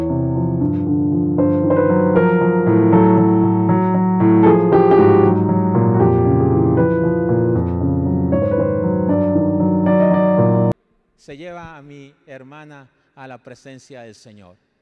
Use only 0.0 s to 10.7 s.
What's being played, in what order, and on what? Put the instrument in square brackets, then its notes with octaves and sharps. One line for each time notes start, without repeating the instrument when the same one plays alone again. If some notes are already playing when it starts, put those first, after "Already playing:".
Already playing: [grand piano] E2 C#5
C3
F3
G2
D3
F3
G2 C5
D#3
C5
B4
F#3
F3 A#4
F3
A2
F#3 A4
F#3
A2
F#3
F#3
A2
A4
F3 G#4
F3 G4
G4
G#2 F#4
F#3
F#3
A#2
F#4
F2 G4
C#3
G#4
E3
F3 B4
F3
A#2
F2
C#3
F#3
G#2 C#5
C5
B4
D#3 C5
F#3
G2 D5
D#3
F#3
F#3 D5
D#5
F#3 D5
A#2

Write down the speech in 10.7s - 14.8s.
se lleva a mi hermana a la presencia del Señor.